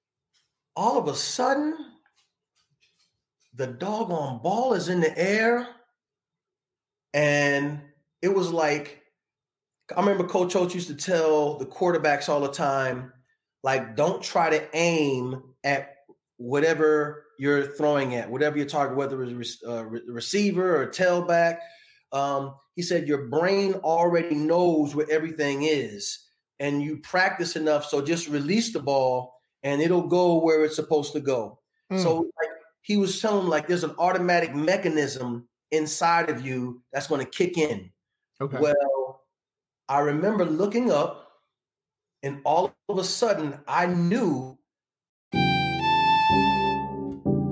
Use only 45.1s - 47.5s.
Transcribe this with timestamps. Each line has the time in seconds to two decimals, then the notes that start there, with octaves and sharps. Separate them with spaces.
45.34 E2 C#3 F#3 G5
45.81 A5
46.29 C#2 C#3 G3 C#4 G4
47.25 E2 C#3 G3 D4 G4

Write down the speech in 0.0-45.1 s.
All of a sudden, the doggone ball is in the air. And it was like, I remember Coach Oates used to tell the quarterbacks all the time, like, don't try to aim at whatever you're throwing at, whatever your target, whether it's a re- receiver or tailback. Um, he said your brain already knows where everything is, and you practice enough. So just release the ball, and it'll go where it's supposed to go. Mm. So he was telling them, like there's an automatic mechanism inside of you that's going to kick in. okay. Well, I remember looking up, and all of a sudden, I knew